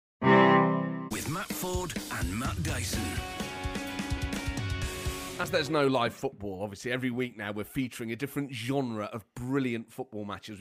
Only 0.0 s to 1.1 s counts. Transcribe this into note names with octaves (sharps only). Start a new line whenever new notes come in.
C3 E3 G3 C4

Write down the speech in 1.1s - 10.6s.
With Matt Ford and Matt Dyson. As there's no live football, obviously every week now we're featuring a different genre of brilliant football matches.